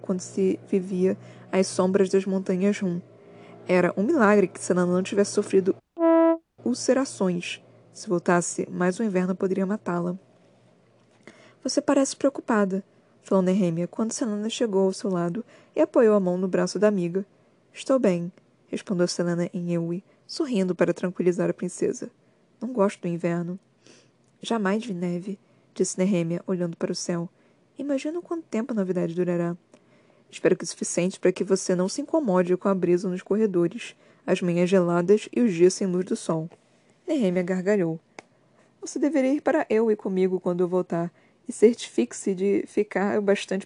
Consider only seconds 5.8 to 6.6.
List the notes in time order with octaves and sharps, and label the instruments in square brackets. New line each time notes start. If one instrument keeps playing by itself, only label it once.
[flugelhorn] E4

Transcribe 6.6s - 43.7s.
ulcerações. Se voltasse, mais um inverno poderia matá-la. Você parece preocupada, falou Nehemia quando Selena chegou ao seu lado e apoiou a mão no braço da amiga. Estou bem respondeu Selena em Ewi, sorrindo para tranquilizar a princesa. Não gosto do inverno. Jamais vi neve, disse Nehemia, olhando para o céu. Imagino quanto tempo a novidade durará. Espero que o suficiente para que você não se incomode com a brisa nos corredores, as manhãs geladas e os dias sem luz do sol. Nehemia gargalhou. Você deveria ir para eu e comigo quando eu voltar, e certifique-se de ficar bastante